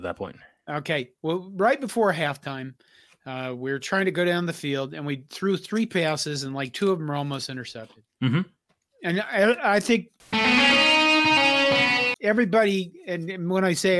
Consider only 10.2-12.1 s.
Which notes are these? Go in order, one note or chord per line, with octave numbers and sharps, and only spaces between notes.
A3
B3
C#4
D#4
D#4
C#4
B3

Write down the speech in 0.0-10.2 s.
that point. Okay. Well, right before halftime, uh, we were trying to go down the field and we threw three passes and like two of them were almost intercepted. Mm-hmm. And I, I, think